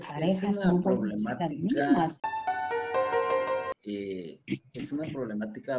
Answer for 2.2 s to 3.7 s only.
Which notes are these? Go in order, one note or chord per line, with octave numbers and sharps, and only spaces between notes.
A5
F#5
A#4
C5
A#4
C5
C5